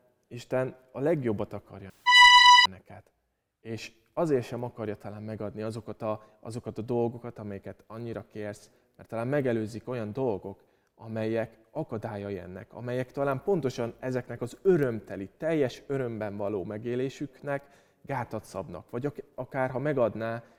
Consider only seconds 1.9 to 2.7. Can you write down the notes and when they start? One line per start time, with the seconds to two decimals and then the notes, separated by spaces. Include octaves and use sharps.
2.05 B5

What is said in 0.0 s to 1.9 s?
Isten a legjobbat akarja